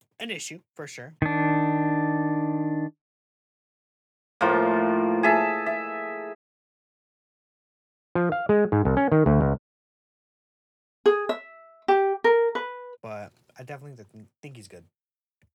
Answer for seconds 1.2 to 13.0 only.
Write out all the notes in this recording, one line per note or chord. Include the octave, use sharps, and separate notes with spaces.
D#3 D4
A2 F3 A#3 F4
G#4 E5 A5
E5
F3
F5
G#3
G#2
C2
C#4
D#3
D2
C#2
G#4
E5
G4
A#4
B4